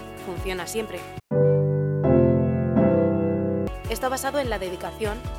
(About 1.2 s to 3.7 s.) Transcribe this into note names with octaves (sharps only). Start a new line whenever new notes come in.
G2 D3 G3 B4 D5
F2 C3 F3 A3 C5 E5
G2 E3 G3 C5 E5